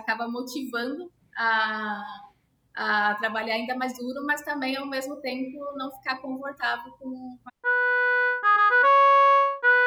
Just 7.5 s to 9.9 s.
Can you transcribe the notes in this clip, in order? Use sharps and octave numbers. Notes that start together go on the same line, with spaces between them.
B4
G#4
G#4
B4
C#5
B4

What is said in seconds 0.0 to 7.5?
É. Acaba motivando a, a trabalhar ainda mais duro, mas também ao mesmo tempo não ficar confortável com, com